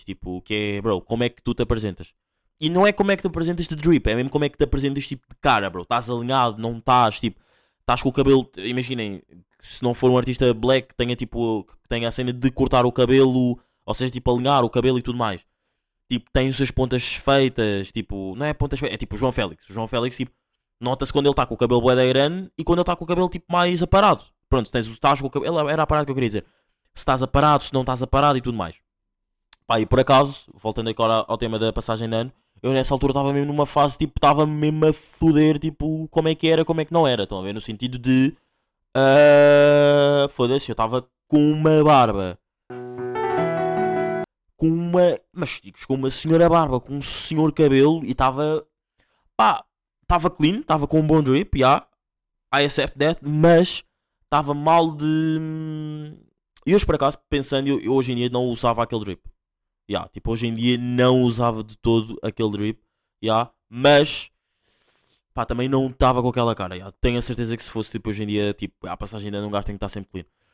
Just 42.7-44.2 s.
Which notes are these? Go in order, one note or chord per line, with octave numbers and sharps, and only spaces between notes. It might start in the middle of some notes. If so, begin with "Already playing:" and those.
Already playing: B2
B2
A4
G4
F#4
E3 E4
F#4
A2 F#4
E4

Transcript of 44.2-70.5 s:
Com uma. Mas digo com uma senhora barba, com um senhor cabelo e estava. Pá, estava clean, estava com um bom drip, já. I accept that, mas estava mal de. E hoje por acaso, pensando, eu, eu hoje em dia não usava aquele drip. Yeah, tipo, hoje em dia não usava de todo aquele drip. Yeah, mas pá, também não estava com aquela cara. yeah. Tenho a certeza que se fosse tipo hoje em dia, tipo, a passagem de ano um gajo tem que estar sempre clean.